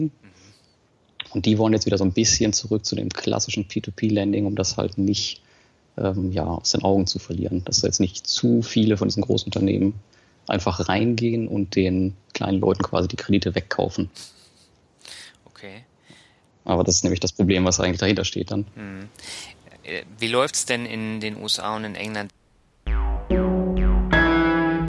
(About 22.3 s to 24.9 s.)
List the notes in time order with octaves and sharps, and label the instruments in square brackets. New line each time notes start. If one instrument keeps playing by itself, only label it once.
[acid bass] A1
[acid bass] A#1 [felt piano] F#3
[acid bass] G1
[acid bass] A#1 [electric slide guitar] E3 [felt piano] G#6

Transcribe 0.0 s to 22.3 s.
Mhm. Und die wollen jetzt wieder so ein bisschen zurück zu dem klassischen P2P-Lending, um das halt nicht ähm, ja, aus den Augen zu verlieren. Dass jetzt nicht zu viele von diesen großen Unternehmen einfach reingehen und den kleinen Leuten quasi die Kredite wegkaufen. Okay. Aber das ist nämlich das Problem, was eigentlich dahinter steht dann. Hm. Äh, wie läuft es denn in den USA und in England?